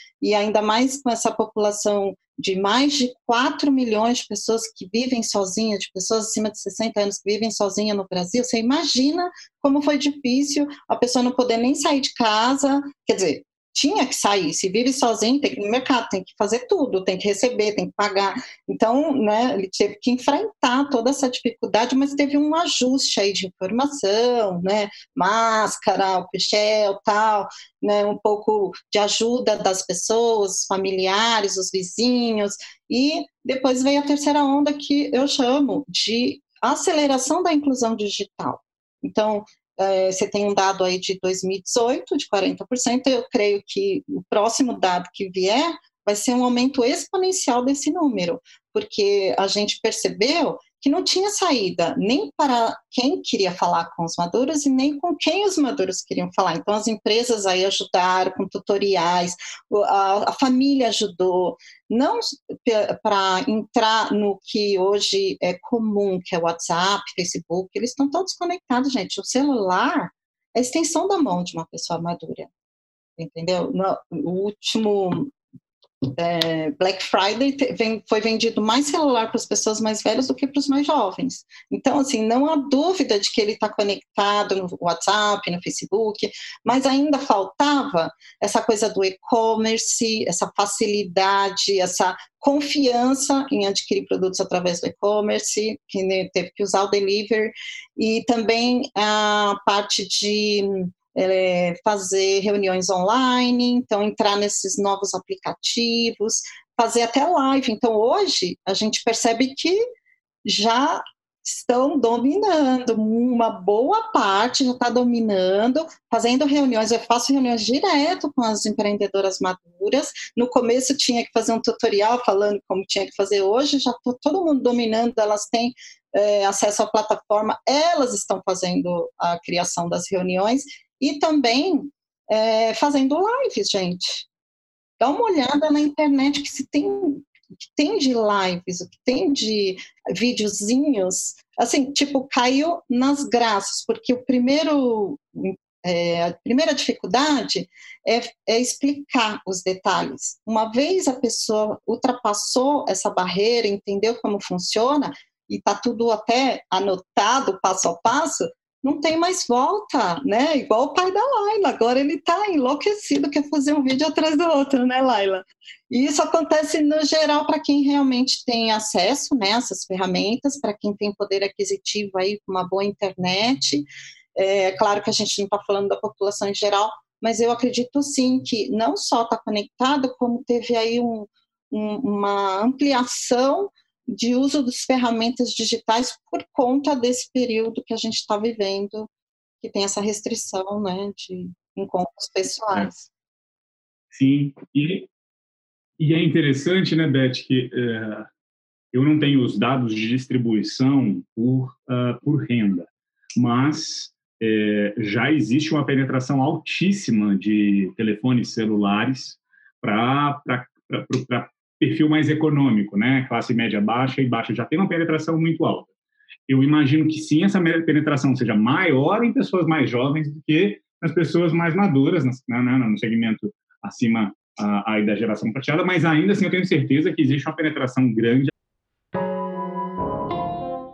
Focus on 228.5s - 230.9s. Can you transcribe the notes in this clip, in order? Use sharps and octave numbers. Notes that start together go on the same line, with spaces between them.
F#3 G#4 C#5 A#5 B5
F3
D1 G#1 G#3 C#4
F3 F4
C4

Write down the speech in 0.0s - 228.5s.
e ainda mais com essa população de mais de 4 milhões de pessoas que vivem sozinhas, de pessoas acima de 60 anos que vivem sozinhas no Brasil, você imagina como foi difícil a pessoa não poder nem sair de casa, quer dizer, tinha que sair. Se vive sozinho, tem que ir no mercado, tem que fazer tudo, tem que receber, tem que pagar. Então, né, ele teve que enfrentar toda essa dificuldade, mas teve um ajuste aí de informação, né, máscara, álcool gel, tal, né, um pouco de ajuda das pessoas, familiares, os vizinhos, e depois veio a terceira onda que eu chamo de aceleração da inclusão digital. Então, é, você tem um dado aí de 2018 de 40%, eu creio que o próximo dado que vier vai ser um aumento exponencial desse número, porque a gente percebeu que não tinha saída nem para quem queria falar com os maduros e nem com quem os maduros queriam falar. Então, as empresas aí ajudaram com tutoriais, a, a família ajudou, não para entrar no que hoje é comum, que é WhatsApp, Facebook, eles estão todos conectados, gente. O celular é a extensão da mão de uma pessoa madura entendeu? No, o último é, Black Friday vem, foi vendido mais celular para as pessoas mais velhas do que para os mais jovens. Então, assim, não há dúvida de que ele está conectado no WhatsApp, no Facebook, mas ainda faltava essa coisa do e-commerce, essa facilidade, essa confiança em adquirir produtos através do e-commerce, que teve que usar o delivery, e também a parte de é, fazer reuniões online, então entrar nesses novos aplicativos, fazer até live. Então hoje a gente percebe que já estão dominando, uma boa parte já está dominando, fazendo reuniões, eu faço reuniões direto com as empreendedoras maduras, no começo tinha que fazer um tutorial falando como tinha que fazer. Hoje, já está todo mundo dominando, elas têm é, acesso à plataforma, elas estão fazendo a criação das reuniões, e também é, fazendo lives, gente. Dá uma olhada na internet que se tem que tem de lives, o que tem de videozinhos, assim, tipo, caiu nas graças, porque o primeiro, é, a primeira dificuldade é, é, explicar os detalhes. Uma vez a pessoa ultrapassou essa barreira, entendeu como funciona, e está tudo até anotado passo a passo, não tem mais volta, né? Igual o pai da Laila, agora ele está enlouquecido, quer fazer um vídeo atrás do outro, né, Laila? E isso acontece no geral para quem realmente tem acesso, né, essas ferramentas, para quem tem poder aquisitivo aí, uma boa internet. É claro que a gente não está falando da população em geral, mas eu acredito sim que não só está conectado, como teve aí um, um, uma ampliação de uso das ferramentas digitais por conta desse período que a gente está vivendo, que tem essa restrição né, de encontros pessoais. É. Sim, e, e é interessante, né, Beth, que é, eu não tenho os dados de distribuição por, uh, por renda, mas é, já existe uma penetração altíssima de telefones celulares para perfil mais econômico, né? Classe média baixa e baixa já tem uma penetração muito alta. Eu imagino que sim, essa penetração seja maior em pessoas mais jovens do que nas pessoas mais maduras, no, no segmento acima aí da geração prateada, mas ainda assim eu tenho certeza que existe uma penetração grande